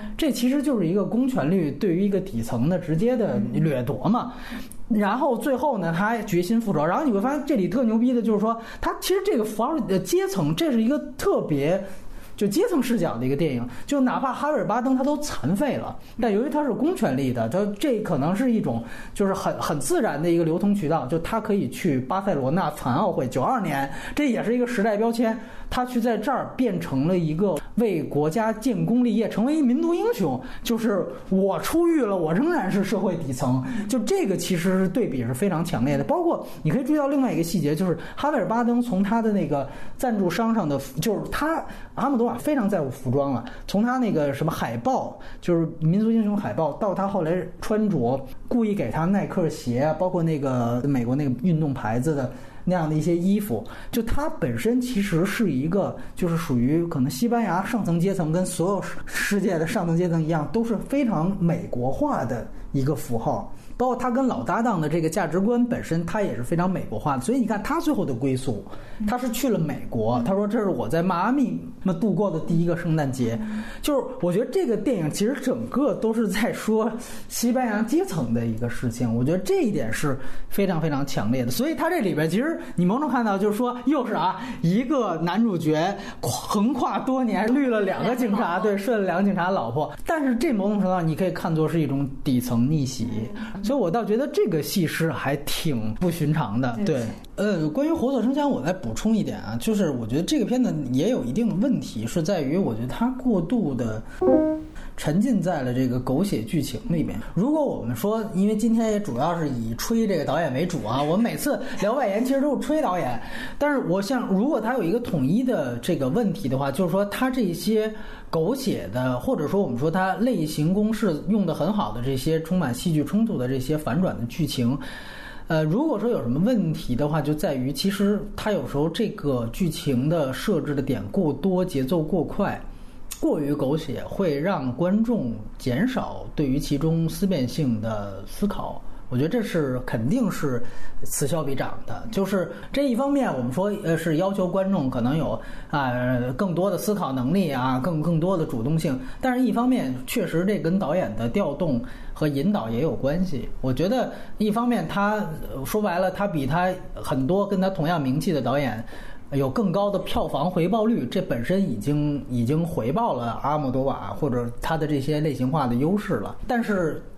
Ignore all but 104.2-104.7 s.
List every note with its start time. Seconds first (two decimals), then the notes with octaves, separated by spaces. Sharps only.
104.21 F#4
104.27 C4
104.32 D#4